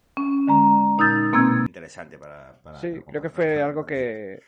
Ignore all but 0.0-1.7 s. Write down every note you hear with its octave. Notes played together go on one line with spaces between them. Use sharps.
C#4
D3 G#3 A#5
A#2 D#4 D#6 E6 G6 A6
B2 A#3 C4 E6 G#6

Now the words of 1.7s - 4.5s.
interesante para. para Sí, creo que fue algo que